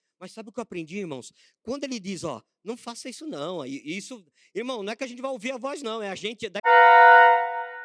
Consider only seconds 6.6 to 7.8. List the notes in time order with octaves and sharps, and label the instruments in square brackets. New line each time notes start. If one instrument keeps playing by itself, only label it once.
[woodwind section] B4 F5 F#5 A#5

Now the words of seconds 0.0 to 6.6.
Mas sabe o que eu aprendi, irmãos? Quando ele diz, ó, não faça isso não. Isso, irmão, não é que a gente vai ouvir a voz não, é a gente dá